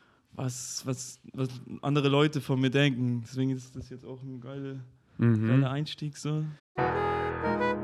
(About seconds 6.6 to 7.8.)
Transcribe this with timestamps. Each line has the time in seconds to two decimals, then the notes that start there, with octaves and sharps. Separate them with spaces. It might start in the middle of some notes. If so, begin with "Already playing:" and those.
6.78 E1 E2 B2 F#4
6.94 G#4
7.43 A#2 G#3 D#4 A#4
7.60 B4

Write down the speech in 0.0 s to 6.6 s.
was, was, was andere Leute von mir denken. Deswegen ist das jetzt auch ein geile, Mhm. geiler Einstieg, so,